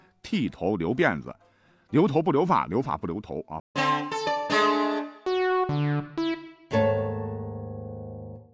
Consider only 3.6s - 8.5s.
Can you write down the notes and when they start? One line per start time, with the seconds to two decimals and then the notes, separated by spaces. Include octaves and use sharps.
3.76 D3 C4
4.11 A4
4.27 D5
4.50 G#3 A3 D4
5.26 F#4
5.69 D3
6.18 E4
6.71 D#2 G#2 A3 A4 C#5 A5